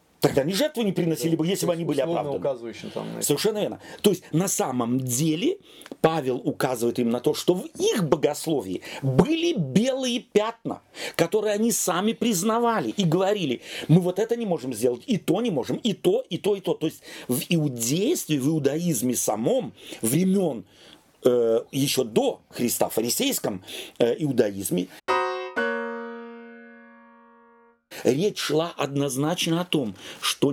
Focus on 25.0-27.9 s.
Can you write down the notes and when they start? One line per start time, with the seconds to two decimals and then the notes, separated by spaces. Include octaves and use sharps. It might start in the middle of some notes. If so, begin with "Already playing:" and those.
25.08 F#4 C5 A#5 B5 D#6
25.56 A#3 C#5 F#6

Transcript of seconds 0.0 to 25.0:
Тогда ни жертвы не приносили бы, если бы они были оправданы. указывающим там на. Совершенно верно. То есть на самом деле Павел указывает им на то, что в их богословии были белые пятна, которые они сами признавали и говорили, мы вот это не можем сделать, и то не можем, и то, и то, и то. То есть в иудействе, в иудаизме самом времен еще до Христа, в фарисейском э, иудаизме,